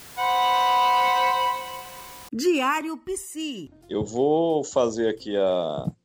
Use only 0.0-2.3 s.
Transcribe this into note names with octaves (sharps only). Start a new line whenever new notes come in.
C5 F#5 B5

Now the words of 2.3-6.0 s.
Diário Psi eu vou fazer aqui a